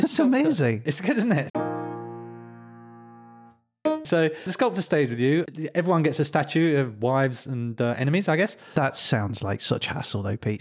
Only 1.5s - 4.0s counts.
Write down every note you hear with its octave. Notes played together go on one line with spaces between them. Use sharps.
A#2 F3 A#3 D#4
D#4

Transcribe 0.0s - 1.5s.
That's sculptor- amazing. It's good, isn't it?